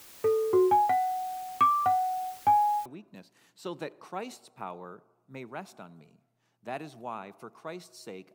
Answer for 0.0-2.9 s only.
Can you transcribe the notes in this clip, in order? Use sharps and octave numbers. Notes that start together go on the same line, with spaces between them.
A4
F#4
G#5
F#5
D6
F#5
G#5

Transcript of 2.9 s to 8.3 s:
weakness, so that Christ's power may rest on me. That is why, for Christ's sake,